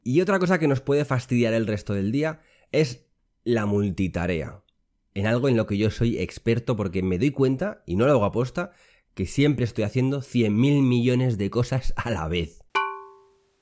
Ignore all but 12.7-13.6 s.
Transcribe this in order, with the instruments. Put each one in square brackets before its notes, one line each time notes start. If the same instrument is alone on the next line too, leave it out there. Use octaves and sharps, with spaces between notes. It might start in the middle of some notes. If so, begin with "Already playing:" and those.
[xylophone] G4 A5 C6 C#6 F#6 D7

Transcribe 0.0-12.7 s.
Y otra cosa que nos puede fastidiar el resto del día es la multitarea. En algo en lo que yo soy experto porque me doy cuenta, y no lo hago aposta, que siempre estoy haciendo 100.000 millones de cosas a la vez.